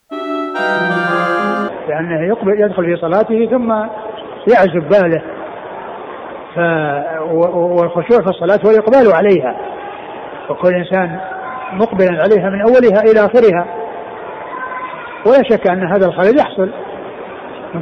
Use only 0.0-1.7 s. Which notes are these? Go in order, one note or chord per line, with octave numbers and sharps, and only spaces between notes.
D4 F#4 G4 E5
G3 D#4 F#4 B4 F5 G5 A#5
F3
D5 F5 G5 G6
F4 G#4 C5
G#3 C4 G6